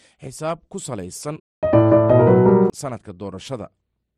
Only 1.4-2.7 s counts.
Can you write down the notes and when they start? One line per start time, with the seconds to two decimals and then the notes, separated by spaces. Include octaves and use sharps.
1.63 D#5
1.73 A2 D5
1.91 A2 D5
2.09 B2 D#5
2.19 A#4
2.27 F#3 B4
2.45 G3 A#4